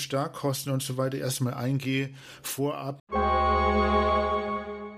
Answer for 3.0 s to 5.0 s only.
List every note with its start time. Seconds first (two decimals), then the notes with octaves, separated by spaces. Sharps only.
3.13 D2 G#3 G#4 C5 G5 C#6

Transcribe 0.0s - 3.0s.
Starkkosten und so weiter erstmal eingehe, vorab